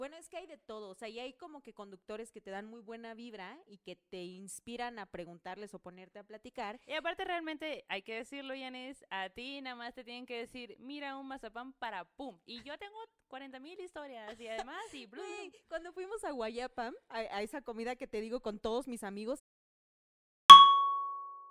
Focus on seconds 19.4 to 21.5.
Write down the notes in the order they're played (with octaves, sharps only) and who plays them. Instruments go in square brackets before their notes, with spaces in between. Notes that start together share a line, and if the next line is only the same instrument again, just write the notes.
[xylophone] C#6